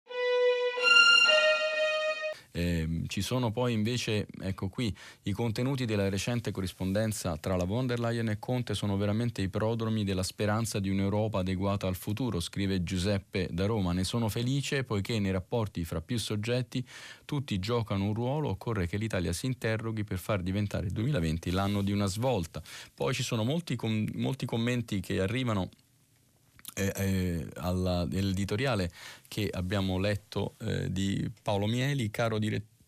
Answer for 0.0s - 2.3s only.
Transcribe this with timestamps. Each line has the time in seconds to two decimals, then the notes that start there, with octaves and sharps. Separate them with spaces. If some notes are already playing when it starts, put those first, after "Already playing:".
0.10 B4
0.80 F6
1.29 D#5
1.73 D#5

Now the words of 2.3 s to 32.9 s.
ehm, ci sono poi invece, ecco qui, i contenuti della recente corrispondenza tra la von der Leyen e Conte sono veramente i prodromi della speranza di un'Europa adeguata al futuro, scrive Giuseppe da Roma, ne sono felice poiché nei rapporti fra più soggetti, tutti giocano un ruolo, occorre che l'Italia si interroghi per far diventare il 2020 l'anno di una svolta. Poi ci sono molti, com- molti commenti che arrivano eh, eh, all'editoriale che abbiamo letto eh, di Paolo Mieli, caro direttore